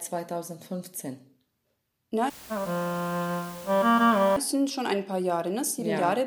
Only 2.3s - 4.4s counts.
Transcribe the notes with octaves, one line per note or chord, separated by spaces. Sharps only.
A3
G3
F3
G3
A#3
A#3
G3